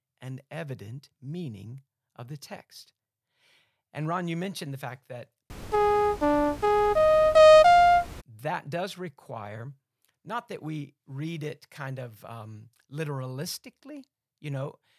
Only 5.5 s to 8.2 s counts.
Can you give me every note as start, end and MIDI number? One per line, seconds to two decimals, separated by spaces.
5.73 6.11 68
6.22 6.52 62
6.63 6.90 68
6.95 7.30 75
7.35 7.64 75
7.64 7.99 77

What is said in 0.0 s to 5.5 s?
and evident meaning of the text? And Ron, you mentioned the fact that